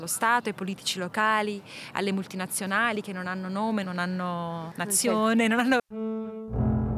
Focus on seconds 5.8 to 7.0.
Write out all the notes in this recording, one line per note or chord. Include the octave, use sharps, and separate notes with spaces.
A3
F1 A#1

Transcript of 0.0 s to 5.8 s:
allo Stato, ai politici locali, alle multinazionali che non hanno nome, non hanno nazione, non hanno